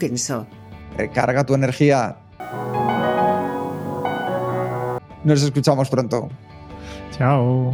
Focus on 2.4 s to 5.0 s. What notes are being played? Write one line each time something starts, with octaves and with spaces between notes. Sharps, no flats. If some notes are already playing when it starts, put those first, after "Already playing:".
Already playing: B1 F#5
B2 G#3 B3
F#1 G#5
F#5
F#2 F#3 B3
D#5
F#2 G#5
C#3 B3
G#1
F#2 C#3 B3
B1 F#5
B2 F#3 C#5
B1
B2 B3